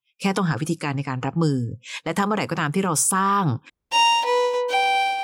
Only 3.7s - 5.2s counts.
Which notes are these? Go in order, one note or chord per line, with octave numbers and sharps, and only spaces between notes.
A#5
B4
G5